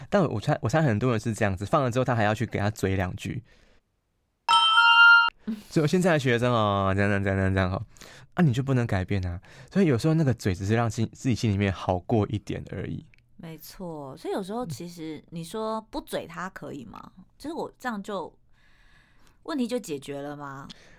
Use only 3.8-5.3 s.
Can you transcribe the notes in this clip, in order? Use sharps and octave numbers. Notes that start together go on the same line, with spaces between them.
A#5 E6 G7
F6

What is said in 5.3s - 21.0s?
所以我现在的学生哦，这样这样这样这样哈，啊，你就不能改变啊。所以有时候那个嘴只是让心自己心里面好过一点而已。没错，所以有时候其实你说不嘴他可以吗？就是我这样就问题就解决了吗？